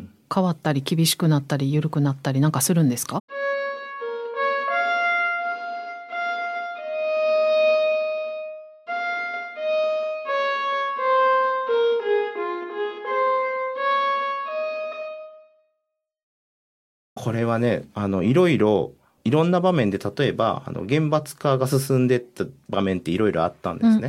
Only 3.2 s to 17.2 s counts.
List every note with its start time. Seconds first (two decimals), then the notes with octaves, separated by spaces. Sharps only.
3.32 C#5
4.01 A#4
4.37 C#5
4.72 F5
5.41 F5
6.11 F5
6.81 D#5
8.89 F5
9.59 D#5
10.29 C#5
10.99 C5
11.68 A#4
12.03 G#4
12.39 F4
12.73 G#4
13.08 C5
13.78 C#5
14.48 D#5